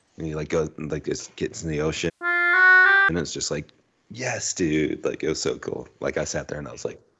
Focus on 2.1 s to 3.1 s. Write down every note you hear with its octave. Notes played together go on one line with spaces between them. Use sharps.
F4
F#4
G4